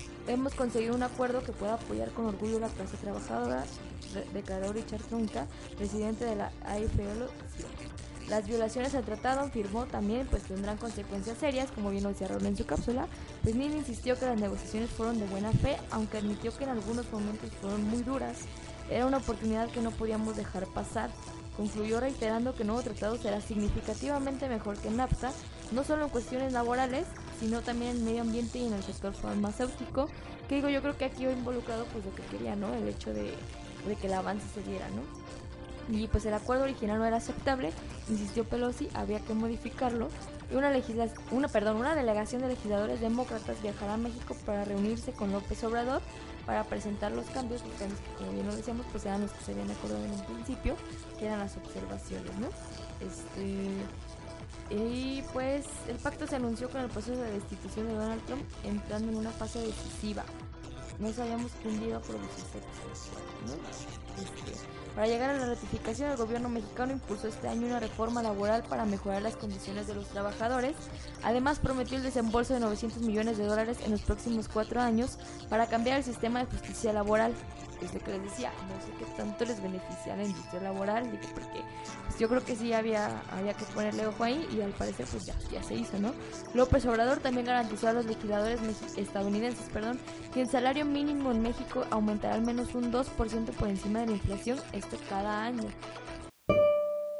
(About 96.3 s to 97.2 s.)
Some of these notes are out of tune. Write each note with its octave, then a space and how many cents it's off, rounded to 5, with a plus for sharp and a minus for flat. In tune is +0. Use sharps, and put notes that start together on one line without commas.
D5 +10